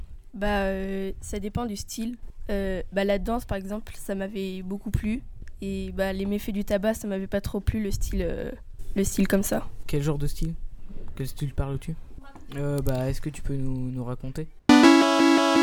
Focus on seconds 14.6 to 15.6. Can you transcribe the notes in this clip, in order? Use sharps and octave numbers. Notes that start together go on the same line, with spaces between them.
B3 D4
C#4 E4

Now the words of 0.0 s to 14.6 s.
Bah ça dépend du style. Euh, bah, la danse, par exemple, ça m'avait beaucoup plu. Et bah, les méfaits du tabac, ça m'avait pas trop plu, le style, euh, le style comme ça. Quel genre de style? Quel style parles-tu euh, bah, Est-ce que tu peux nous, nous, raconter?